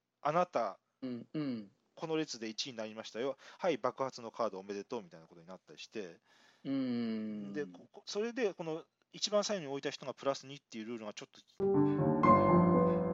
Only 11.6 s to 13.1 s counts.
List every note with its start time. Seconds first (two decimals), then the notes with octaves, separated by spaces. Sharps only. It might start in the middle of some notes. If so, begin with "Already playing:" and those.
Already playing: G3
11.74 D3
11.98 D#2
12.23 G1 C6
12.49 F2
12.74 B3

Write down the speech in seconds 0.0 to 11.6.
あなた、うん。うん。この列で1位になりましたよ。はい、爆発のカードおめでとうみたいなことになったりして、うん。で それで、この一番最後に置いた人がプラス2っていうルールがちょっと